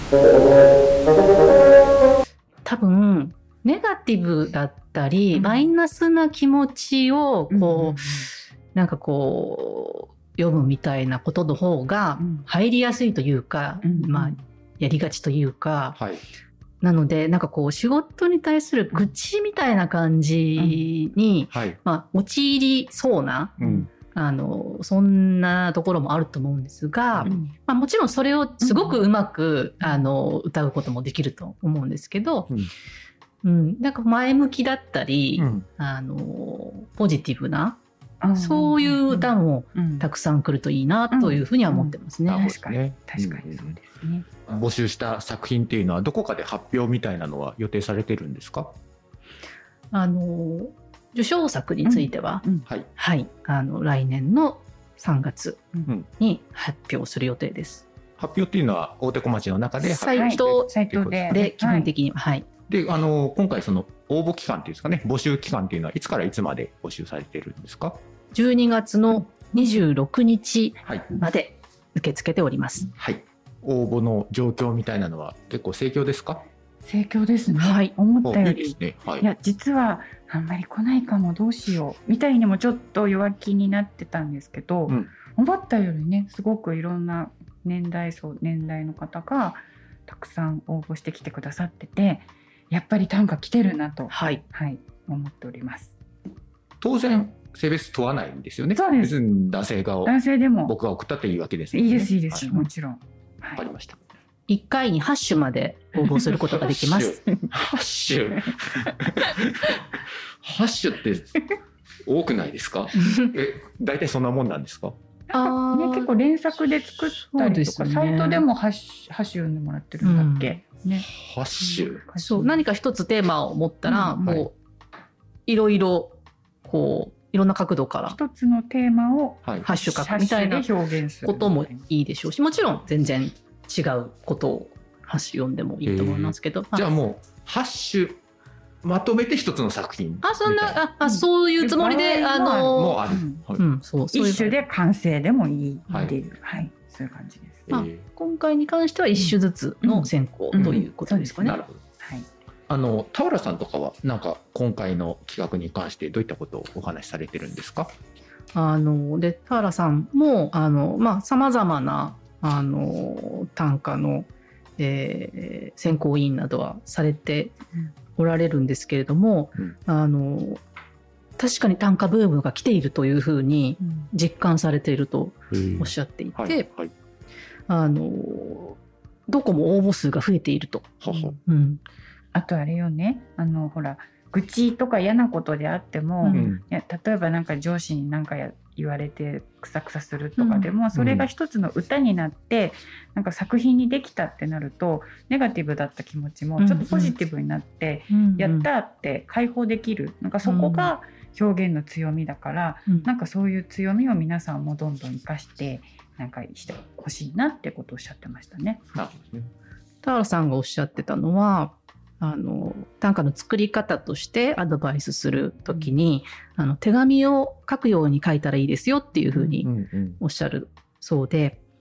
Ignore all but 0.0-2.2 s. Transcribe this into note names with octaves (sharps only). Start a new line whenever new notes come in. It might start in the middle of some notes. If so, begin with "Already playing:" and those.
C#3
A#2
C3
C#3
D#3
G3
G3
D#3
C#4
C#4
C4